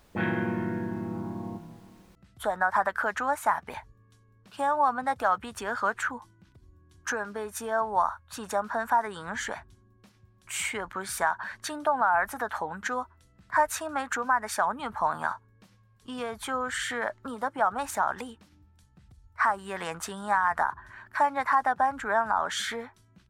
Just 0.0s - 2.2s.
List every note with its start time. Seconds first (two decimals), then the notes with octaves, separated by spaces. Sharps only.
0.15 G2 A#2 C#3 E3 F#3